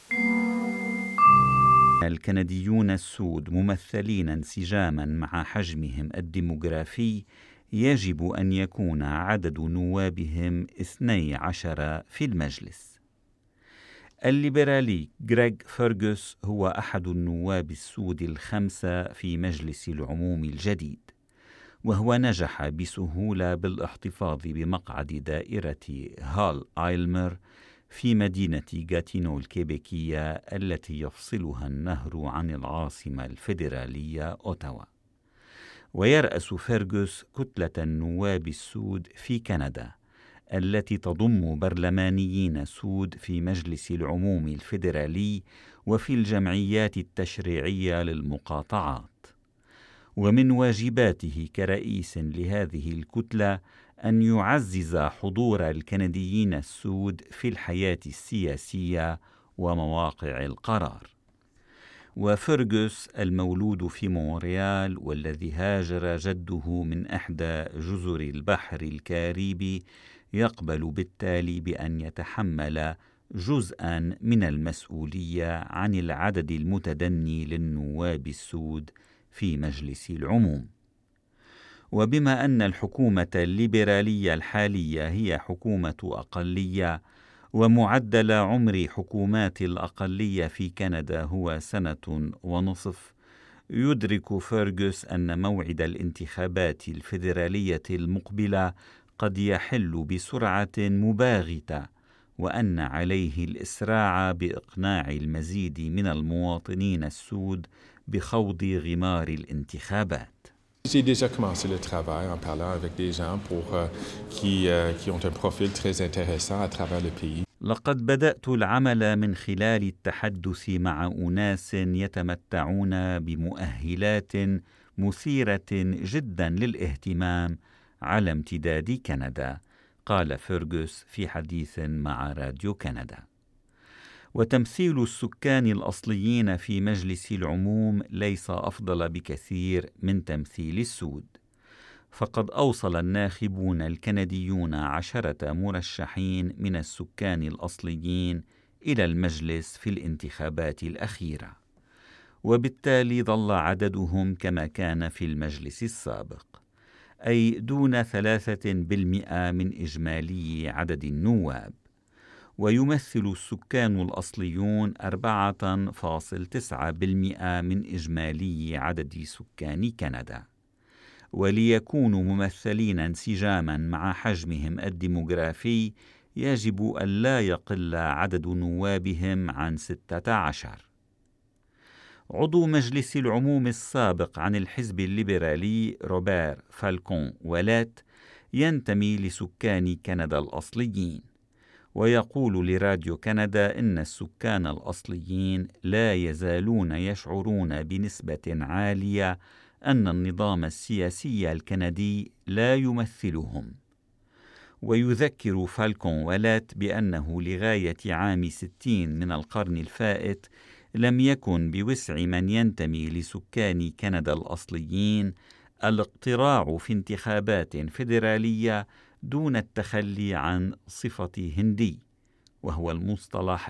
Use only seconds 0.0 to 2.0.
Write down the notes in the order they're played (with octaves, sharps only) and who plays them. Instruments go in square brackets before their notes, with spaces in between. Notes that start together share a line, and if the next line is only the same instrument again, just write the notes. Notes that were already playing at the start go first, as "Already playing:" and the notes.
[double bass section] G3 A#3 B3 [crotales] C7
[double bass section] G1 C2 G3 [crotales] D6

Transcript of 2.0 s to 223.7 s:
الكنديون السود ممثلين انسجاما مع حجمهم الديموغرافي يجب أن يكون عدد نوابهم 12 في المجلس. الليبرالي غريغ فيرغوس هو أحد النواب السود الخمسة في مجلس العموم الجديد وهو نجح بسهولة بالاحتفاظ بمقعد دائرة هال آيلمر في مدينة غاتينو الكيبيكية التي يفصلها النهر عن العاصمة الفيدرالية أوتاوا. ويرأس فيرغوس كتلة النواب السود في كندا. التي تضم برلمانيين سود في مجلس العموم الفيدرالي وفي الجمعيات التشريعية للمقاطعات. ومن واجباته كرئيس لهذه الكتلة أن يعزز حضور الكنديين السود في الحياة السياسية ومواقع القرار. وفرغوس المولود في مونريال والذي هاجر جده من إحدى جزر البحر الكاريبي يقبل بالتالي بأن يتحمل جزءا من المسؤولية عن العدد المتدني للنواب السود في مجلس العموم. وبما أن الحكومة الليبرالية الحالية هي حكومة أقلية ومعدل عمر حكومات الأقلية في كندا هو سنة ونصف يدرك فيرغوس أن موعد الانتخابات الفيدرالية المقبلة قد يحل بسرعة مباغتة وأن عليه الإسراع بإقناع المزيد من المواطنين السود بخوض غمار الانتخابات J'ai déjà commencé le travail en parlant avec des gens pour, euh, qui, euh, qui ont un profil très intéressant à travers le pays. لقد بدأت العمل من خلال التحدث مع أناس يتمتعون بمؤهلات مثيرة جدا للاهتمام على امتداد كندا. قال فيرغوس في حديث مع راديو كندا. وتمثيل السكان الأصليين في مجلس العموم ليس أفضل بكثير من تمثيل السود. فقد أوصل الناخبون الكنديون عشرة مرشحين من السكان الأصليين إلى المجلس في الانتخابات الأخيرة. وبالتالي ظل عددهم كما كان في المجلس السابق. أي دون ثلاثة بالمئة من إجمالي عدد النواب. ويمثل السكان الأصليون أربعة فاصل تسعة بالمئة من إجمالي عدد سكان كندا. وليكونوا ممثلين انسجاما مع حجمهم الديموغرافي يجب ألا يقل عدد نوابهم عن ستة عشر. عضو مجلس العموم السابق عن الحزب الليبرالي روبير فالكون ولات ينتمي لسكان كندا الأصليين. ويقول لراديو كندا إن السكان الأصليين لا يزالون يشعرون بنسبة عالية أن النظام السياسي الكندي لا يمثلهم. ويذكر فالكون ولات بأنه لغاية عام ستين من القرن الفائت لم يكن بوسع من ينتمي لسكان كندا الأصليين الاقتراع في انتخابات فيدرالية دون التخلي عن صفة هندي وهو المصطلح